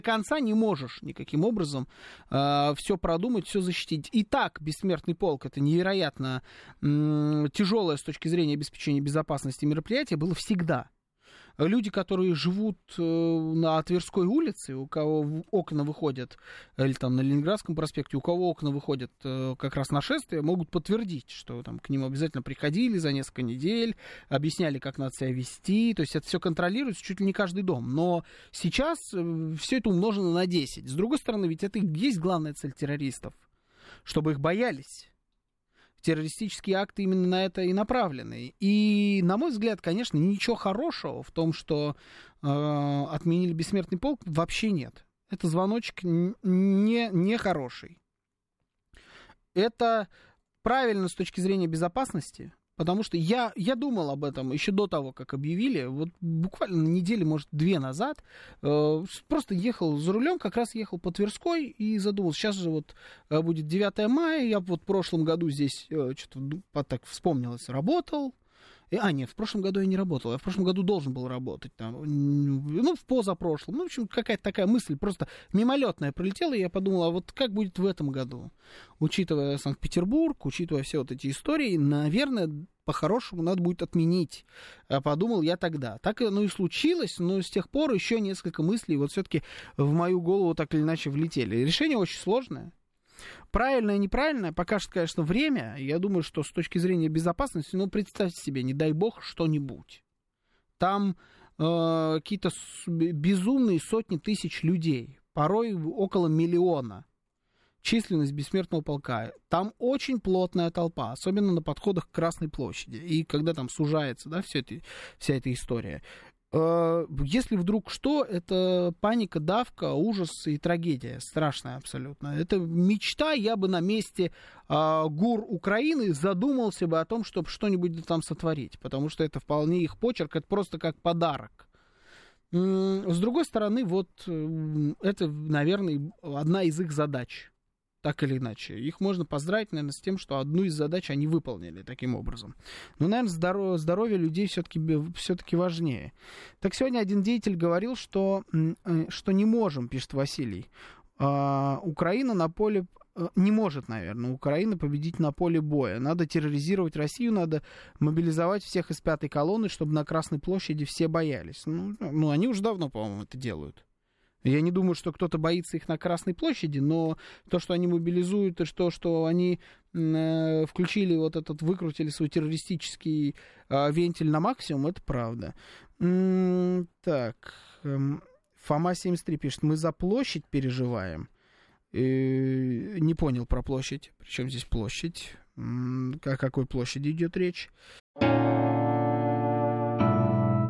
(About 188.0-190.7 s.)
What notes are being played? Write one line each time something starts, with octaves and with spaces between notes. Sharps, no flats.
A#2 D3 C#4 D#4
B1 G#2 E4